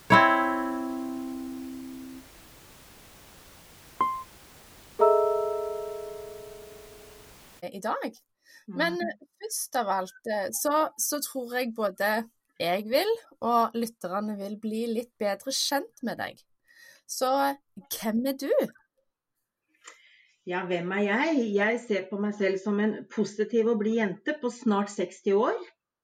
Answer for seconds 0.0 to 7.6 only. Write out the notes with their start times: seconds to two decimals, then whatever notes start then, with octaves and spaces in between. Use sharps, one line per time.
0.10 C4 E4 C#5
4.01 C6
4.99 G#4 A4 D#5 E5 A#5 E6